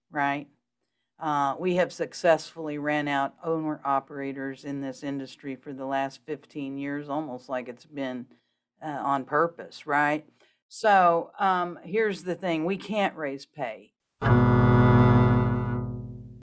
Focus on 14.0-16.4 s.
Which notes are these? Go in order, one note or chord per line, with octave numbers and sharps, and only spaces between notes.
G#1 B2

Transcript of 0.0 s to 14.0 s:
right? Uh, we have successfully ran out owner operators in this industry for the last 15 years, almost like it's been uh, on purpose, right? So um, here's the thing we can't raise pay.